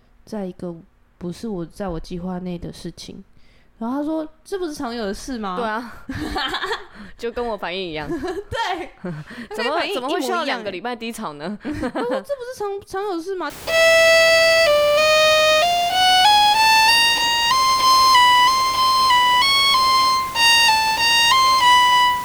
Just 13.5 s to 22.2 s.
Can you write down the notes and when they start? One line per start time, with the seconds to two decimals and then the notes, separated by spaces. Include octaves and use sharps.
13.71 E5
14.66 D5
14.97 D#5
15.62 F5
15.93 F#5
16.25 G#5
16.57 A5
16.88 A#5
17.20 A#5
17.51 C6
17.83 C6
18.15 B5
18.47 C6
18.78 C6
19.10 B5
19.42 C#6
19.73 C6
20.37 A#5
20.68 A5
21.00 A#5
21.31 C6
21.63 B5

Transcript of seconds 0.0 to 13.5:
在一个不是我在我计划内的事情，然后他说，这不是常有的事吗？对啊，就跟我反应一样，对，怎么怎么会需要两个礼拜低潮呢？他说，这不是常常有的事吗？